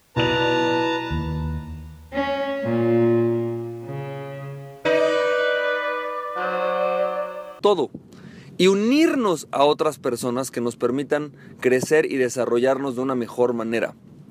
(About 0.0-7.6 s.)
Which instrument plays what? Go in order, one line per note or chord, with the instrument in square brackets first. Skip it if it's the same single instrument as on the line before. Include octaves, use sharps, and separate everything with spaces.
[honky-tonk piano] B1 D5 F7 [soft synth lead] E4 [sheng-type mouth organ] B4 A5 A#5
[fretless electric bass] D#2
[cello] C#4
A#2
C#3
[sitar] D#4 [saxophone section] B4 [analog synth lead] D5
[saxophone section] F#3 C5